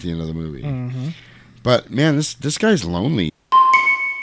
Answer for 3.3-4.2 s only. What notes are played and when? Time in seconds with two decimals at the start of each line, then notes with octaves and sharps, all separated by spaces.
3.52 C6
3.74 C#7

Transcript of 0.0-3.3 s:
the end of the movie. hmm But man, this this guy's lonely.